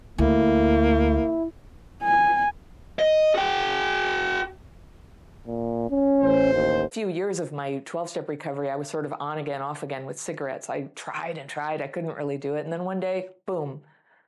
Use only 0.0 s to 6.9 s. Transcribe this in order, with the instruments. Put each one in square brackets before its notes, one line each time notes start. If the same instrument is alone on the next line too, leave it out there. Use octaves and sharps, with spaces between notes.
[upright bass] D2 [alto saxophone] A#3 [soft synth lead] E4
[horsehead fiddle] G#5
[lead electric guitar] D#5
F#4 G5
[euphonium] A#2
C#4
[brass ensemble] A1 C5
[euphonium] D#2